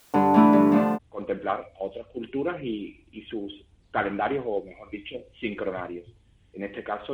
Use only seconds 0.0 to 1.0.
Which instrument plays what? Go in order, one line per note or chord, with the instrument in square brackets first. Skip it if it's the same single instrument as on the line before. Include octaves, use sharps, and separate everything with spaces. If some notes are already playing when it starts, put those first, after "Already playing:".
[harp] G2 [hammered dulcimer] D3
[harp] E3 A3 E4
G2
F3 A3 D4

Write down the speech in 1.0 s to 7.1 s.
contemplar otras culturas y, y sus calendarios, o mejor dicho, sincronarios. En este caso,